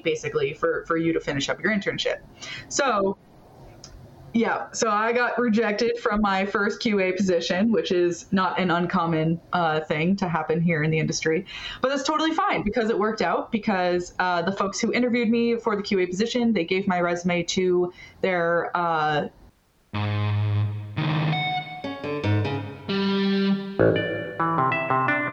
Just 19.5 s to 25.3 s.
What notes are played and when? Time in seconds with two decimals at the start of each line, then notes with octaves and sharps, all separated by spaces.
19.94 G#2
20.97 C#2 D#3
21.33 F#5
21.84 C#4
22.04 D3
22.23 G#2
22.45 C#3
22.89 G3
23.79 A1
23.96 D5
24.40 E3
24.58 C3
24.72 E5
24.90 C3
25.08 D4